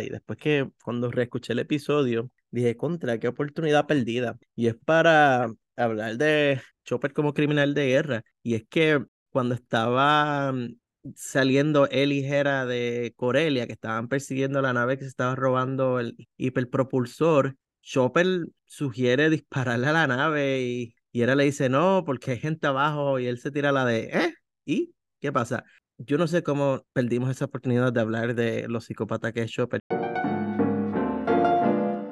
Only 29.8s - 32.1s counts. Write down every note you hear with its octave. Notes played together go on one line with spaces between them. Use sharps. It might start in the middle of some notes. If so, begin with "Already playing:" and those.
A#2 F#3 A#3 D4 F#5
G5
F#5
G#2 F3 A3
G#2 D#3 G3 A#3 C#4
D#2 D3 F#3 A3 C4
G2 D3 F3 A#3 C#4 F5
F5
A#2 F3 G#3 B3 D4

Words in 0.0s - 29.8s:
y después que cuando reescuché el episodio, dije, contra, qué oportunidad perdida. Y es para hablar de Chopper como criminal de guerra. Y es que cuando estaba mm, saliendo él y Hera de Corelia, que estaban persiguiendo la nave que se estaba robando el hiperpropulsor, Chopper sugiere dispararle a la nave y, y Hera le dice no, porque hay gente abajo y él se tira la de, ¿eh? ¿Y qué pasa? Yo no sé cómo perdimos esa oportunidad de hablar de los psicópatas que es Chopper